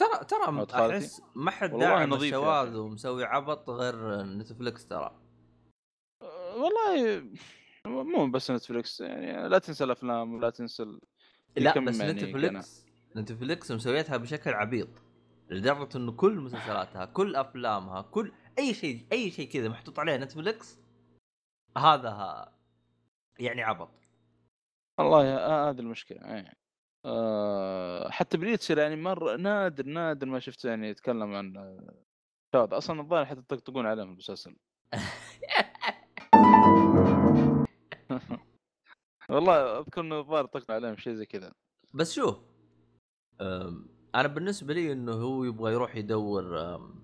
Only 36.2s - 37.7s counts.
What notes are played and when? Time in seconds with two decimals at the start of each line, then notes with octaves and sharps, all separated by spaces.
36.33 A1 G#2 G#3 B3 A5
36.43 B5
36.53 A5
36.63 G#1 F#2 E3 B5
36.93 G#1 F#2 C#3
37.23 E2 D3 A3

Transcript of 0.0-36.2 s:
ترى ترى. أحس ما حد داعم الشواذ. ومسوي عبط غير Netflix ترى. أه، والله مو بس Netflix يعني لا تنسى الأفلام ولا تنسى ال... لا بس يعني Netflix Netflix مسويتها بشكل عبيط لدرجة إنه كل مسلسلاتها كل أفلامها كل أي شيء أي شيء كذا محطوط عليه Netflix هذا يعني عبط. والله آه هذه المشكلة يعني. آه حتى Preacher يعني مره نادر نادر ما شفته يعني يتكلم عن آه، شواذ أصلا الظاهر حتى يطقطقون عليه في المسلسل